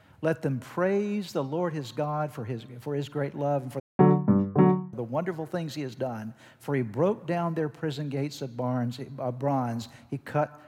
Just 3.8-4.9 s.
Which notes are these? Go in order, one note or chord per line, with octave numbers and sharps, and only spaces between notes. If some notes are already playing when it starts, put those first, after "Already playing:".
D3 F#3
G2
D3 F#3